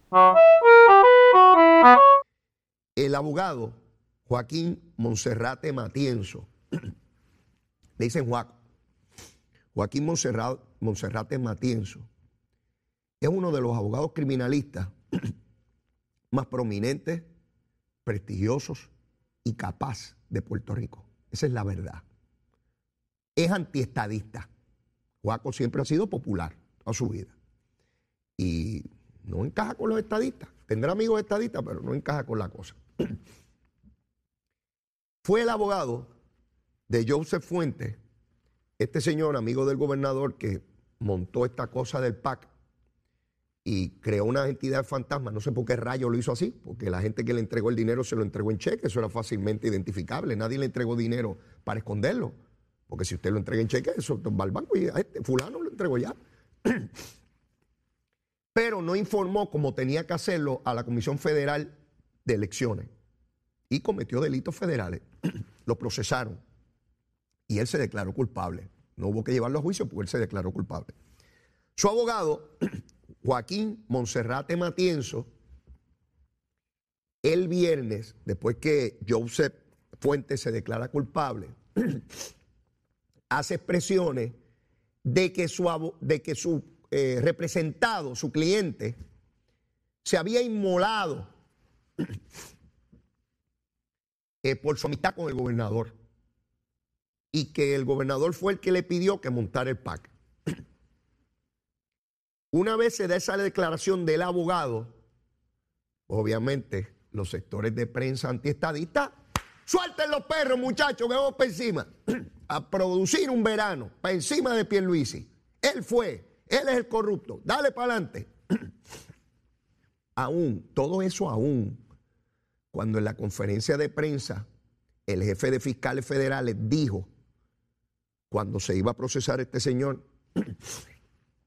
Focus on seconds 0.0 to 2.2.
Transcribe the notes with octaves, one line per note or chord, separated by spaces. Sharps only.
F#3
E5
A#4
G4
B4
F#4
E4
B3
C#5